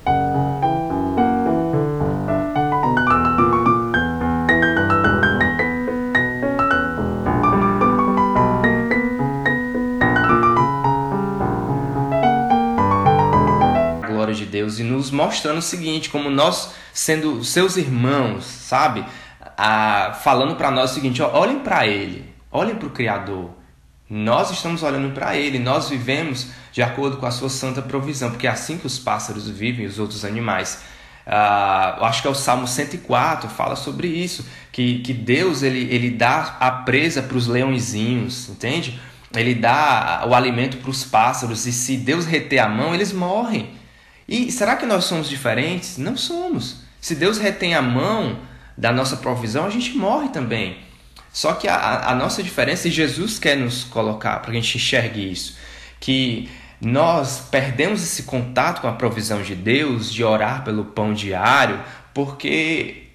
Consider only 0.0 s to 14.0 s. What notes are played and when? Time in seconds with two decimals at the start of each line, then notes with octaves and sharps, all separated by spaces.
0.06 F#1 F#5
0.34 C#3
0.62 E3 G5
0.90 F#2
1.17 A#3 F#5
1.46 E3
1.73 D3
2.00 G1
2.28 D4 E5
2.56 D3 F#5
2.72 B5
2.83 B2 A#5
2.97 F#6
3.07 D6
3.10 E2 E6
3.25 E6
3.38 A#2 D6
3.53 C#6
3.66 A#2 D6
3.94 E2 G6
4.21 E2
4.49 E3 A#6
4.62 G6
4.76 G2 F#6
4.90 E6
5.04 E1 F#6
5.23 G6
5.32 E2
5.41 A#6
5.59 B3 B6
5.88 B3
6.15 B2 A#6
6.42 C#4
6.59 E6
6.71 E2 F#6
6.98 E1
7.26 A#1
7.43 D6
7.53 G3
7.62 D6
7.81 B3 D6
7.99 C#6
8.08 G3
8.17 B5
8.35 B1 B5
8.63 A#3 A#6
8.91 B3 B6
9.19 C#3
9.46 B3 A#6
9.74 B3
10.01 A#1 A#6
10.16 F#6
10.24 E6
10.29 A#2 D6
10.43 D6
10.56 C#3 B5
10.84 C#3 A#5
11.12 G3
11.40 A#1
11.68 C#3
11.95 C#3
12.12 E5
12.23 A#3 F#5
12.50 A#3 G5
12.78 G2 B5
12.91 C#6
13.05 D3 G5
13.19 A#5
13.33 E1 B5
13.47 B5
13.61 E2 G5
13.75 E5